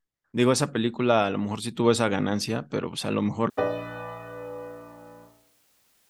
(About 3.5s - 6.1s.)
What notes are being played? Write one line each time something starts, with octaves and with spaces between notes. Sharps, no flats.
A#1 B4 D5 D#5